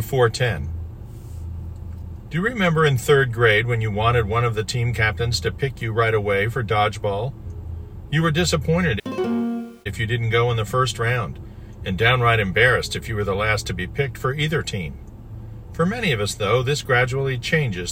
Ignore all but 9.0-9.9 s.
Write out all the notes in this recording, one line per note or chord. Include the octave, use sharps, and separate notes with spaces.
C4
C5
F#4
A#3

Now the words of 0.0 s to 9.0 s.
4:10. Do you remember in 3rd grade when you wanted one of the team captains to pick you right away for dodgeball? You were disappointed